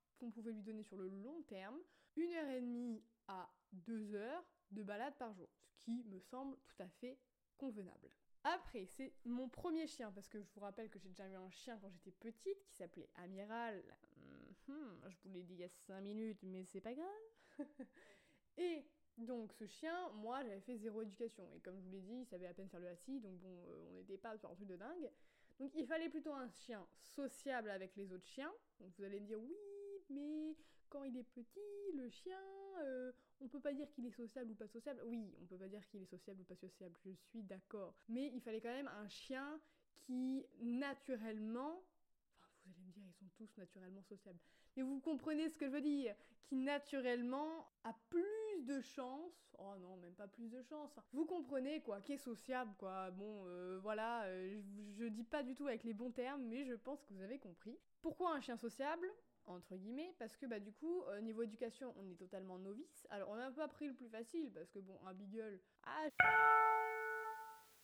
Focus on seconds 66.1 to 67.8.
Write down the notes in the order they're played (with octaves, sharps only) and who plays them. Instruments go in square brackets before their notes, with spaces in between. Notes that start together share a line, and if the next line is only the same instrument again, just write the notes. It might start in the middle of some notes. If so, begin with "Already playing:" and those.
[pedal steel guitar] A4 F#5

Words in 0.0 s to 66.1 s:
qu'on pouvait lui donner sur le long terme une heure et demie à deux heures de balade par jour, ce qui me semble tout à fait convenable. Après, c'est mon premier chien, parce que je vous rappelle que j'ai déjà eu un chien quand j'étais petite qui s'appelait Amiral. Mhm, je vous l'ai dit il y a 5 minutes, mais c'est pas grave. et donc ce chien, moi j'avais fait zéro éducation. Et comme je vous l'ai dit, il savait à peine faire le assis, donc bon, euh, on n'était pas sur un truc de dingue. Donc il fallait plutôt un chien sociable avec les autres chiens. Vous allez me dire, oui, mais quand il est petit, le chien, euh, on peut pas dire qu'il est sociable ou pas sociable. Oui, on peut pas dire qu'il est sociable ou pas sociable, je suis d'accord. Mais il fallait quand même un chien qui, naturellement, vous allez me dire, ils sont tous naturellement sociables. Mais vous comprenez ce que je veux dire Qui, naturellement, a plus plus de chance. Oh non, même pas plus de chance. Enfin, vous comprenez quoi, qui est sociable quoi. Bon, euh, voilà, euh, je, dis pas du tout avec les bons termes, mais je pense que vous avez compris. Pourquoi un chien sociable entre guillemets, parce que bah du coup, euh, niveau éducation, on est totalement novice. Alors on a un peu appris le plus facile, parce que bon, un beagle, ah